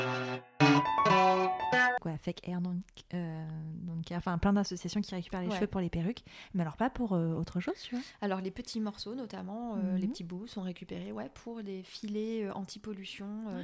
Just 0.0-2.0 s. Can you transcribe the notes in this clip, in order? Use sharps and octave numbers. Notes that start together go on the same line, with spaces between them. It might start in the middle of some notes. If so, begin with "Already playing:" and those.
Already playing: B2
C#3
B5
A5
C#6
G#3
F#3 B5
A5
B3